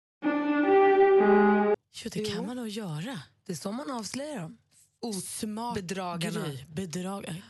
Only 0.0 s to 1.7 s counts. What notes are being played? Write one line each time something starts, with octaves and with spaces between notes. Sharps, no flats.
D4
G4
G#3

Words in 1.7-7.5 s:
Jo, det kan man nog göra. Det är så man avslöjar dem. Smart Bedragarna. grej. Bedrag...